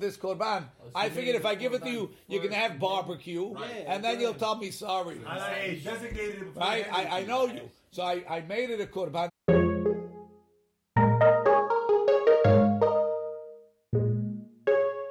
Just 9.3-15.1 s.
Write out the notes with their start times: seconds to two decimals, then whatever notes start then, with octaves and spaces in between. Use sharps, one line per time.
9.48 F2 F3 G#3 G#4 C#5
9.86 G#4
10.96 A#2 G#3 A#4
11.21 A#4 D#5
11.46 G#4 C#5
11.70 A#4
11.89 G#4
12.08 G#4 C#5
12.27 A#4 D#5
12.44 G#2 G#3 C#5 F5
12.82 A#4 D#5
13.93 A#2 G#3
14.67 G#4 C#5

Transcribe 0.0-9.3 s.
this korban, so I figured if I give it to you, you're gonna have barbecue, Right. and then you'll tell me sorry. He designated it before Right? I, I know you. you. So I, I made it a korban,